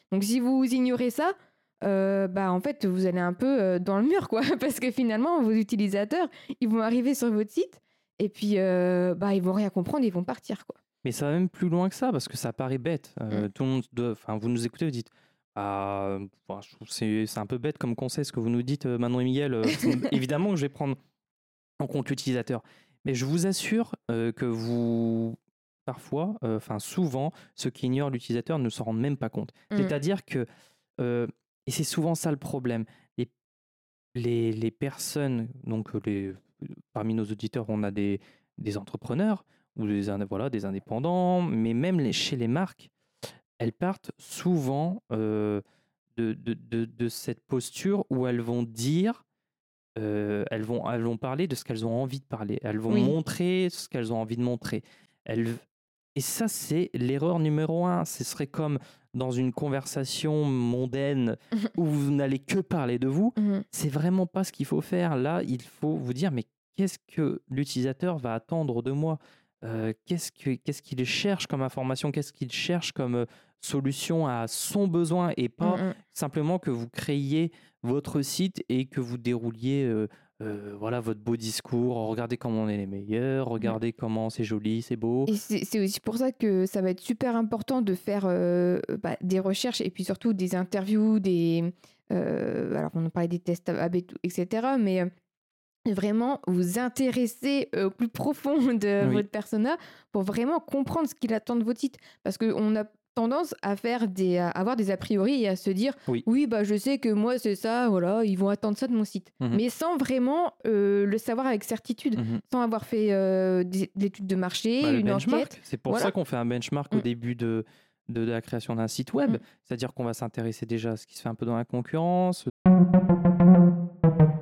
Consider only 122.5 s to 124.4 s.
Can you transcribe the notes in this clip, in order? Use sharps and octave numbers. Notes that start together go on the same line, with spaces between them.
F#3
F3
F#3
F3
F3
F3
F#3
F3
E3
D#3